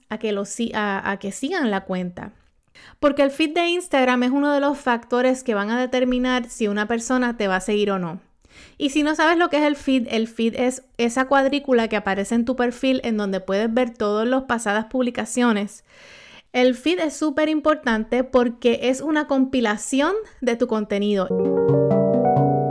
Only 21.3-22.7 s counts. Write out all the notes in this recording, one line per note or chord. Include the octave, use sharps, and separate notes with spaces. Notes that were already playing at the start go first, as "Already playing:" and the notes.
Already playing: F#3 A#4
G4
C#4
A#4
C#3
D5
G3 E5
B3
F#5
C#3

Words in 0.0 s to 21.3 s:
a que, a que sigan la cuenta. Porque el feed de Instagram es uno de los factores que van a determinar si una persona te va a seguir o no. Y si no sabes lo que es el feed, el feed es esa cuadrícula que aparece en tu perfil en donde puedes ver todas las pasadas publicaciones el feed es súper importante porque es una compilación de tu contenido.